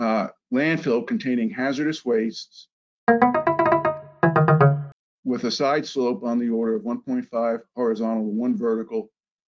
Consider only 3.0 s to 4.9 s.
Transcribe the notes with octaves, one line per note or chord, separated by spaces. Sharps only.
A#3
B3
D#4
E4
E4
D#4
E4
D#4
E3
D#3
D#3
C#3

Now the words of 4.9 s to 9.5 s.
with a side slope on the order of 1.5 horizontal, one vertical.